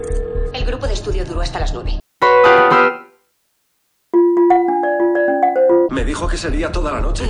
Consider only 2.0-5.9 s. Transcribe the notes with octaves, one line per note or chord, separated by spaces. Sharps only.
F#4 B4 C#5 B5 C6
F4 G4 F5 F#5 A5 D#6
B3
B3 G4 C6 E6 F6 D#7
F4
F4
F#5
D4
D5
F4
D5
C#4
F#5
C5
F4